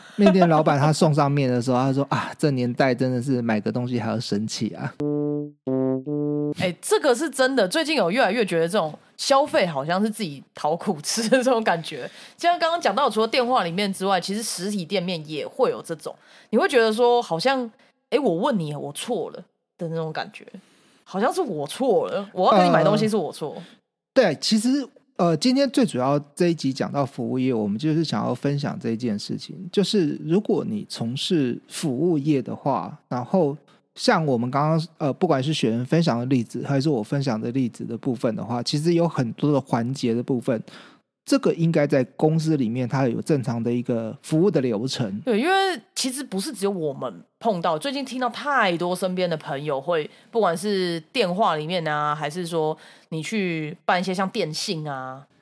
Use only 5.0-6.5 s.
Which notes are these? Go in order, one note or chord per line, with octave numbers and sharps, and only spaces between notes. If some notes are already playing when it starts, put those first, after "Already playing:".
Already playing: D3
C3
D3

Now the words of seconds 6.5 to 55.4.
哎、这个是真的。最近有越来越觉得这种消费好像是自己讨苦吃的这种感觉。就像刚刚讲到，除了电话里面之外，其实实体店面也会有这种，你会觉得说好像，哎、我问你，我错了的那种感觉，好像是我错了，我要跟你买东西是我错。对，其实呃，今天最主要这一集讲到服务业，我们就是想要分享这一件事情，就是如果你从事服务业的话，然后像我们刚刚呃，不管是学员分享的例子，还是我分享的例子的部分的话，其实有很多的环节的部分。这个应该在公司里面，它有正常的一个服务的流程。对，因为其实不是只有我们碰到，最近听到太多身边的朋友会，不管是电话里面啊，还是说你去办一些像电信啊